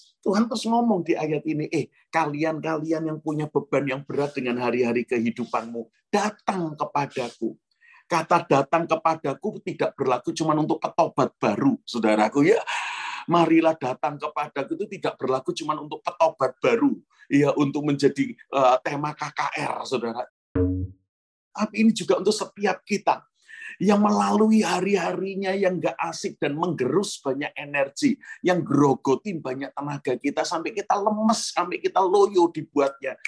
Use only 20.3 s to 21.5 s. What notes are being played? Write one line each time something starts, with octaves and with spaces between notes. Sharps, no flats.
F#2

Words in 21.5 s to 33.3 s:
Tapi ini juga untuk setiap kita yang melalui hari-harinya yang gak asik dan menggerus banyak energi, yang grogotin banyak tenaga kita sampai kita lemes, sampai kita loyo dibuatnya.